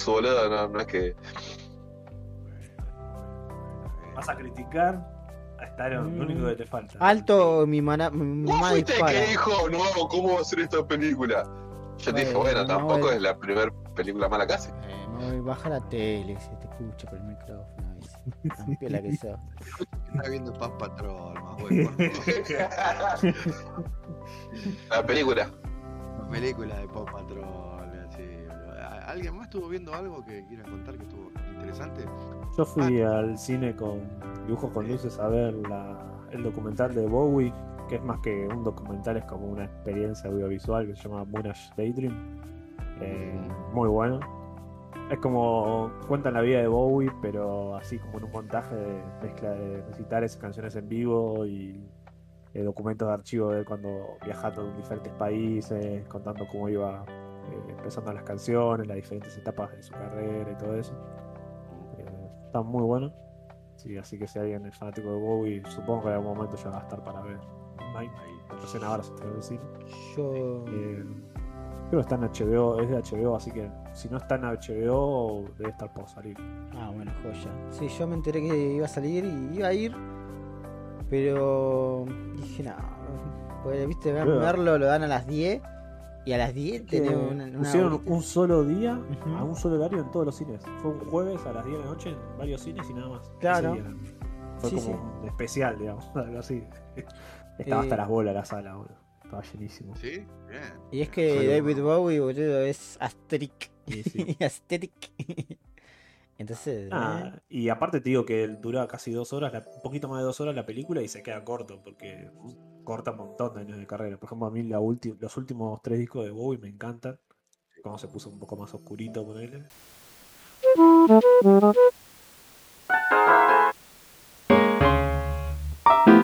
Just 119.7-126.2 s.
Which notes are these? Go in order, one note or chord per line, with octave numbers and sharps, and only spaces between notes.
C5
E4
A3
B4
G3
G#3
B4
F#5 A5
D#4 G#4 A#4 C5
A#3 E4 C5 E5
A3 C5 G#5
G#3 A#3 C#5
D2 C#3 C#4 C6
E5 A#5 D6
F3 A3 B3 E4 G4